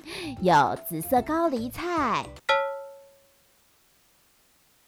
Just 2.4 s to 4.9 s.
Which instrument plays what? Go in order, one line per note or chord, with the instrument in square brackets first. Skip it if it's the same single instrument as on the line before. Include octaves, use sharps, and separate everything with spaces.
[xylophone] C#5 A5 E6 F6 B6